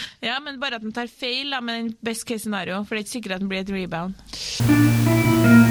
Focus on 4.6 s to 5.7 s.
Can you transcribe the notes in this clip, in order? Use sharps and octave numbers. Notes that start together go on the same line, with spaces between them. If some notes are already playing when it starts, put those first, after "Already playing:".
Already playing: A#2
D4
E4
A#2 E4
A#3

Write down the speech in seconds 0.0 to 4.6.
Ja, men bare at de tar feil da, med den best case scenario, for det er ikke sikkert at den blir et rebound.